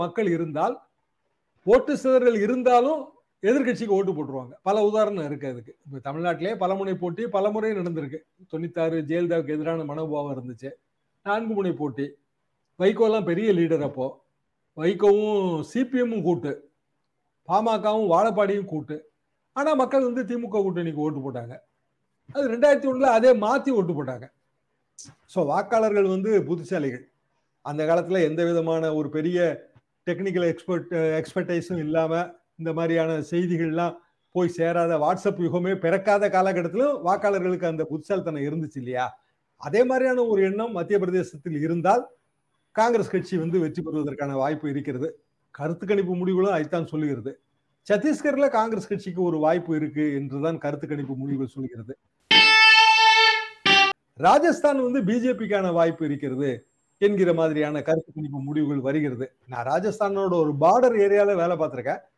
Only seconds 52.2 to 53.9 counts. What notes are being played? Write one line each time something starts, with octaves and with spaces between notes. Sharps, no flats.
A4
G4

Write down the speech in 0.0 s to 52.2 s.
மக்கள் இருந்தால் ஓட்டு சிதறல் இருந்தாலும் எதிர்க்கட்சிக்கு ஓட்டு போட்டுருவாங்க. பல உதாரணம் இருக்கு அதுக்கு. இப்போ தமிழ்நாட்டிலே பலமுனை போட்டி பல முறை நடந்திருக்கு. தொண்ணூத்தாறு ஜெயலலிதாவுக்கு எதிரான மனோபாவம் இருந்துச்சு. நான்கு முனை போட்டி. வைகோலாம் பெரிய லீடர் அப்போ. வைகோவும் சிபிஎம்மும் கூட்டு. பாமகவும் வாழப்பாடியும் கூட்டு. ஆனா மக்கள் வந்து திமுக கூட்டணிக்கு ஓட்டு போட்டாங்க. அது ரெண்டாயிரத்தி ஒண்ணுல அதே மாத்தி ஓட்டு போட்டாங்க. ஸோ வாக்காளர்கள் வந்து புத்திசாலிகள். அந்த காலத்துல எந்த விதமான ஒரு பெரிய டெக்னிக்கல் எக்ஸ்பர்ட் எக்ஸ்பர்டைஸும் இல்லாம இந்த மாதிரியான செய்திகள்லாம் போய் சேராத வாட்ஸ்அப் யுகமே பிறக்காத காலகட்டத்திலும் வாக்காளர்களுக்கு அந்த புத்திசாலித்தனம் இருந்துச்சு இல்லையா? அதே மாதிரியான ஒரு எண்ணம் மத்திய பிரதேசத்தில் இருந்தால் காங்கிரஸ் கட்சி வந்து வெற்றி பெறுவதற்கான வாய்ப்பு இருக்கிறது. கருத்து கணிப்பு முடிவுகளும் அதைத்தான் சொல்லுகிறது. சத்தீஸ்கர்ல காங்கிரஸ் கட்சிக்கு ஒரு வாய்ப்பு இருக்கு என்றுதான் கருத்து கணிப்பு முடிவுகள் சொல்லுகிறது.